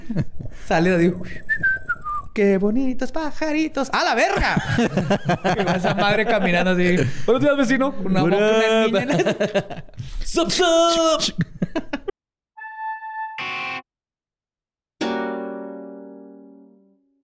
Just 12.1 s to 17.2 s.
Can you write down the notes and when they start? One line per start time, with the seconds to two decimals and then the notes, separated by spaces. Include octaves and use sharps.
12.58 A5
13.39 C4 F#4
15.01 G3 A#3 C#4 F#4